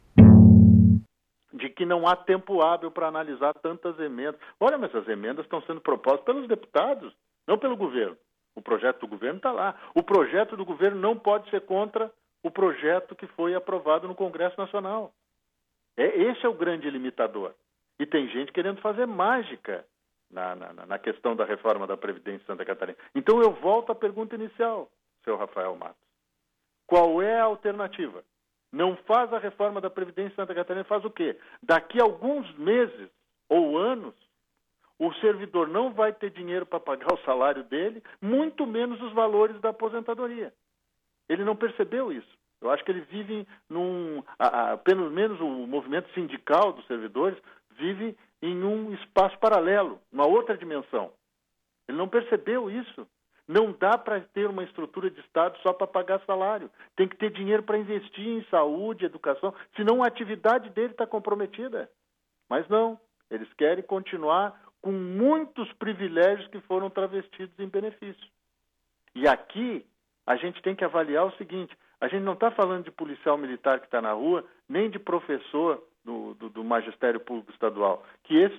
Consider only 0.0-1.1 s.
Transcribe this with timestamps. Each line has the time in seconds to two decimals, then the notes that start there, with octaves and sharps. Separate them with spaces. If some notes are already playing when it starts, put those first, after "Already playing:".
0.18 F#2 A2